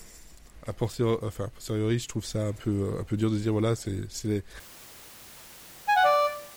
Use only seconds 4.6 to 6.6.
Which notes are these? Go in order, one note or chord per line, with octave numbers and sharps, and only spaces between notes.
G#5
F#5
D5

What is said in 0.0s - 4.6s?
a posteriori, je trouve ça un peu, un peu dur de dire voilà, c'est